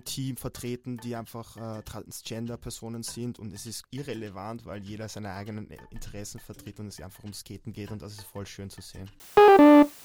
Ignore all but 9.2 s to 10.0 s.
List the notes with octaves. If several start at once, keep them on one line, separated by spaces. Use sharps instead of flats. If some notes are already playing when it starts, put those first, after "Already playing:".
G#4
G4
D4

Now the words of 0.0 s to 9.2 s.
Team vertreten, die einfach äh, Transgender-Personen sind. Und es ist irrelevant, weil jeder seine eigenen Interessen vertritt und es einfach ums Skaten geht und das ist voll schön zu sehen.